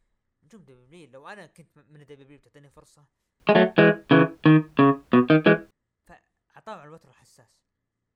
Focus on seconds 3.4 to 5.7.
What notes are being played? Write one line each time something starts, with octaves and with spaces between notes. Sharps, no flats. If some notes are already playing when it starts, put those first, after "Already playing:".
G#3
F#3 A3
E3 G#3
C#3 E3
D#3
C#3
B2
D#3
E3 G#3